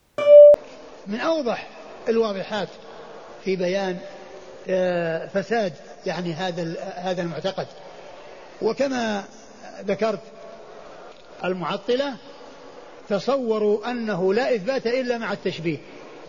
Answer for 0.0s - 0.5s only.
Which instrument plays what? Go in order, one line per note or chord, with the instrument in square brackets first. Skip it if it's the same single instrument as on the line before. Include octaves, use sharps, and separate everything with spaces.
[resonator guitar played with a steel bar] D5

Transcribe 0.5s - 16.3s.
من أوضح الواضحات في بيان آه، فساد يعني هذا هذا المعتقد. وكما ذكرت المعطلة تصوروا أنه لا إثبات إلا مع التشبيه.